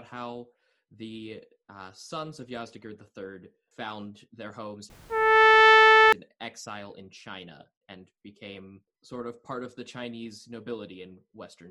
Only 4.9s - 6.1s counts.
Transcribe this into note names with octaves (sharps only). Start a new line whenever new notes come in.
A4